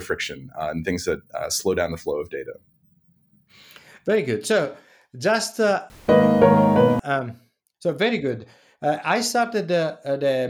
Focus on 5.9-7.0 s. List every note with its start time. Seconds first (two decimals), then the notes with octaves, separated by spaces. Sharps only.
6.08 G#2 D#3 A#3 B4 D#5
6.41 G#2 D#3 A#3 A#4 C#5
6.75 B2 A#3 B4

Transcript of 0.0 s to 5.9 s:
friction uh, and things that uh, slow down the flow of data. Very good. So, just uh,